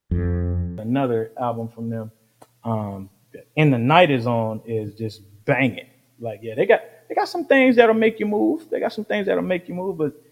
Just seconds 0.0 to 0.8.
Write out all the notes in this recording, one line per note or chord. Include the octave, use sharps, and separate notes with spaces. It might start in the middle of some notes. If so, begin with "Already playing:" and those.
F2